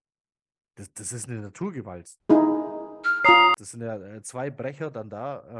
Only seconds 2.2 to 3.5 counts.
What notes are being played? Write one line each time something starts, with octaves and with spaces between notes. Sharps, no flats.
D#4 E4 G#4
F6
F4 C#5 A#5 D#6 C7